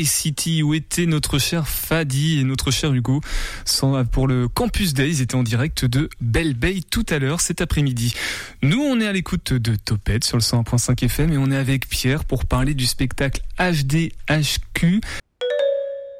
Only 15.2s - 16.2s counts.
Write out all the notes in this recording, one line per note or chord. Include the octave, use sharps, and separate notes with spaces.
B4
D5
C#5